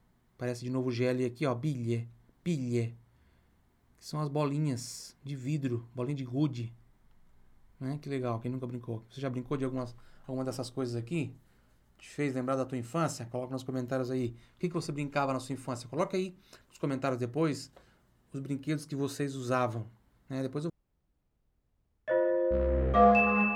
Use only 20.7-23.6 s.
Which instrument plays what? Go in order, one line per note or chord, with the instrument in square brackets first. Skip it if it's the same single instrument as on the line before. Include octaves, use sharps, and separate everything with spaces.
[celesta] F4 C5 D#5
[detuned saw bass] C2
[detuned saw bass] G#3 [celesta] B4 F5 D6
[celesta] E7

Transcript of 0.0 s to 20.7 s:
Parece de novo GL aqui, ó. Biglie. Biglie. São as bolinhas de vidro, bolinha de gude. Né? Que legal, quem nunca brincou. Você já brincou de algumas, alguma dessas coisas aqui? te fez lembrar da tua infância? Coloca nos comentários aí. O que, que você brincava na sua infância? Coloca aí nos comentários depois os brinquedos que vocês usavam. Né? Depois eu